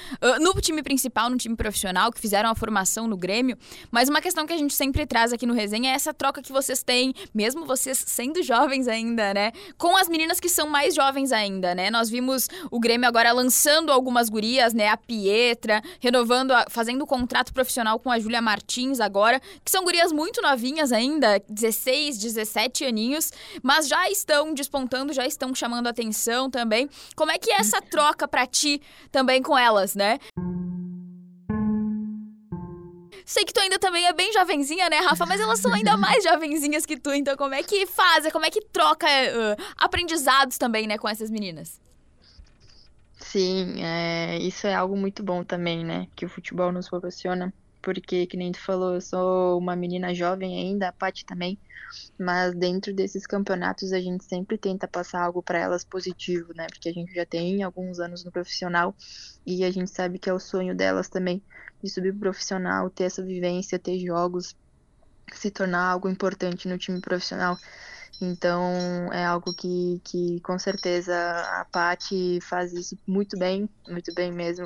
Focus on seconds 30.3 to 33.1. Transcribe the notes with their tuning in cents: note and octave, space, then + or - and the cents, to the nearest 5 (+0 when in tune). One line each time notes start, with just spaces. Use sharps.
F3 +40
G#3 +45
F3 +10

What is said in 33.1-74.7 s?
Sei que tu ainda também é bem jovenzinha, né, Rafa? Mas elas são ainda mais jovenzinhas que tu, então como é que faz? Como é que troca uh, aprendizados também, né, com essas meninas? Sim, é, isso é algo muito bom também, né? Que o futebol nos proporciona. Porque, que nem tu falou, eu sou uma menina jovem ainda, a Paty também mas dentro desses campeonatos a gente sempre tenta passar algo para elas positivo, né? Porque a gente já tem alguns anos no profissional e a gente sabe que é o sonho delas também de subir pro profissional, ter essa vivência, ter jogos, se tornar algo importante no time profissional. Então é algo que, que com certeza a Paty faz isso muito bem, muito bem mesmo.